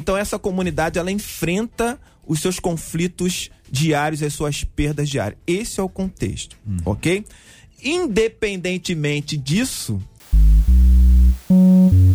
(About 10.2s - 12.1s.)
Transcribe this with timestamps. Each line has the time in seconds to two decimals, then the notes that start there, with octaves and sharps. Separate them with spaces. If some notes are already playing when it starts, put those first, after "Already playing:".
10.33 G#1
10.67 B1
11.50 F#3
11.92 F#2